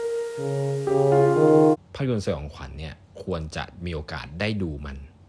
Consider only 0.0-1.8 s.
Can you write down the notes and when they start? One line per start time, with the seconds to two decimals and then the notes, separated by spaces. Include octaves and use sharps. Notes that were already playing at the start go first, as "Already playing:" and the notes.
Already playing: A#4
0.38 C#3
0.87 C#3 G4
1.12 F4
1.37 D#3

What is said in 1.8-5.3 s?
ภาพยนตร์สยองขวัญเนี่ยควรจะมีโอกาสได้ดูมัน